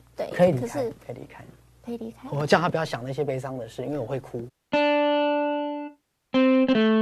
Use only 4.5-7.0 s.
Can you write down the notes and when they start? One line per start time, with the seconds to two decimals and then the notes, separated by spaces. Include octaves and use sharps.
4.73 D4
6.34 C4
6.68 C4
6.75 A3